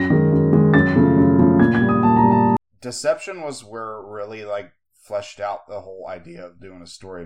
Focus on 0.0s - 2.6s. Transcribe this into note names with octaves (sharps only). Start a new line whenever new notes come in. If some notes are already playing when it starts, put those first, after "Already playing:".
Already playing: F#2 A#6
D#3 G#3
F#2
D#3 G#3
F#2 A6
C#3 F3 A3
F#2
C#3 F3 A3
A#2 G#6
G#6
G3
D#6
A#2 A5
A#5
G3
A5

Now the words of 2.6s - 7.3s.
Deception was where it really like fleshed out the whole idea of doing a story